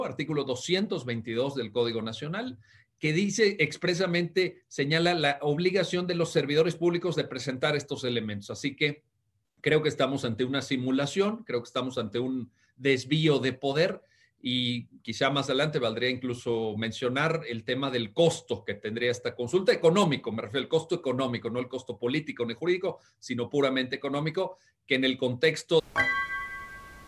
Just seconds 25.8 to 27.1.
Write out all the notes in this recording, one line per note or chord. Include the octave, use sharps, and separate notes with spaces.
C#6 G6 B6